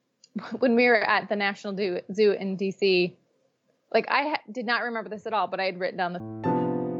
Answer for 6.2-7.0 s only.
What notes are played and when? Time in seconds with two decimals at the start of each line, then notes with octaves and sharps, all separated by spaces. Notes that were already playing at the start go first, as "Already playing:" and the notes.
Already playing: A2
6.44 C3 F3 B3 D4 A5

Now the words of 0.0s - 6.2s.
when we were at the National Zoo in DC, like I ha- did not remember this at all, but I had written down the